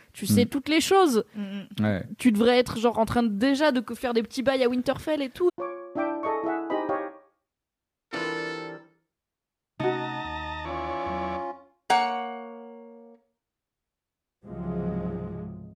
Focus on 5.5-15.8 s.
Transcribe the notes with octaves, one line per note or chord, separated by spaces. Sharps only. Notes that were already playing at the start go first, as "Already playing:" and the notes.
F4 C#5 D6
D4 E4 E5 G5 D6
G#4 A4 D#5 E5 C#6
E4 G#4 E5 F#5
D#4 G4 G#4 C5 D#5 B5
G4 C#5 D#5 F5 G5
C3 E3 G3 D4 F4 A4 A#4
C3 A3 C#4 D#4 F#4 D#5 A5 A#5
D#2
E3 C#4 F4 C#5 D5
E2 F#3
A#3 C#5 F#5
C#2 G#2 C3 F3 F#3 G#3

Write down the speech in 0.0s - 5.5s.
Tu sais Mm. toutes les choses. Mm, Ouais. Tu devrais être genre en train de, déjà de faire des petits bails à Winterfell et tout.